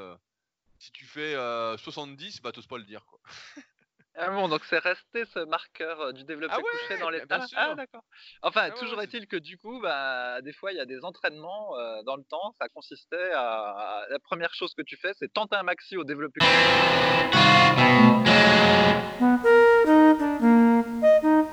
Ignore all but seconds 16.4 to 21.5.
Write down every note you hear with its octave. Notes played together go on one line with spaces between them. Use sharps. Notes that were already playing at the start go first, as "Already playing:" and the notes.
E3 C4
G2 C3 D#3 F4 F#4
B2 E5 G5
A3
F2 F#3 G#3
B3
A#4
D#4
D4
A#3
D#5
D#4